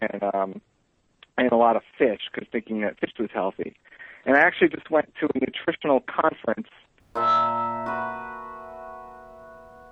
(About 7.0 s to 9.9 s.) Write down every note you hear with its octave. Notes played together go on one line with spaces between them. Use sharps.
A#2 E5 A5
F#4 B4